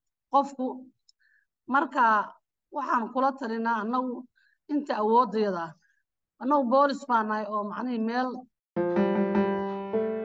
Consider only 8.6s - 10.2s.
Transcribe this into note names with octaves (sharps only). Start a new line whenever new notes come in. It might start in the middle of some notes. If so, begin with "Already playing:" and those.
F3
G3
G3
G3
A3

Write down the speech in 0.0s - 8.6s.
qofku. Marka waxaan kula talinaa annagu inta awoodayada annagu boolis baa nahay oo macnihii meel